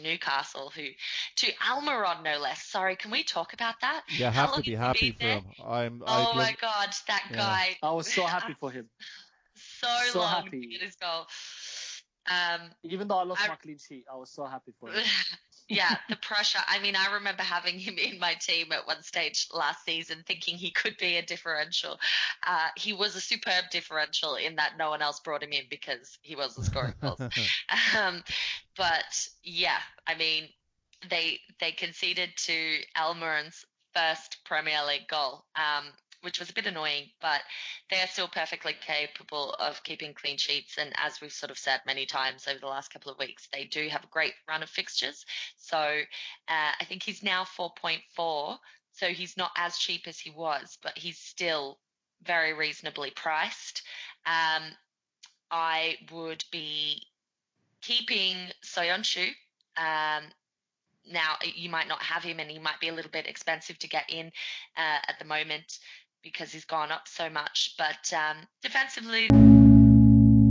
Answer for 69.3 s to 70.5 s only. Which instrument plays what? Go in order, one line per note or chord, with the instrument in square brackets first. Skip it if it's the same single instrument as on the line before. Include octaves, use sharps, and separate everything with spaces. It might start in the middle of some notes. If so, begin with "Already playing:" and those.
Already playing: [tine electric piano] C2 A#2 A3 C#4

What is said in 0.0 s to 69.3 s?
Newcastle, who to Almiron no less. Sorry, can we talk about that? Yeah, have to be happy for him. I'm. Oh my god, that yeah. guy! I was so happy for him. so, so long happy. to get his goal. Um, Even though I lost I, my clean sheet, I was so happy for him. yeah, the pressure. I mean, I remember having him in my team at one stage last season, thinking he could be a differential. Uh, he was a superb differential in that no one else brought him in because he wasn't scoring goals. um, but yeah, I mean, they they conceded to Almiron's first Premier League goal. Um, which was a bit annoying, but they are still perfectly capable of keeping clean sheets. And as we've sort of said many times over the last couple of weeks, they do have a great run of fixtures. So uh, I think he's now 4.4. So he's not as cheap as he was, but he's still very reasonably priced. Um, I would be keeping Soyuncu. Um, now you might not have him, and he might be a little bit expensive to get in uh, at the moment because he's gone up so much. But um, defensively,